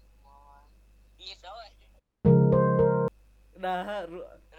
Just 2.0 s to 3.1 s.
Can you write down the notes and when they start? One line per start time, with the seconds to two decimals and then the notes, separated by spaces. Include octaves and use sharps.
2.25 C#3 F3 G#3 A#4
2.52 C5
2.79 A#4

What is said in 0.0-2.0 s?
Wawan. Rido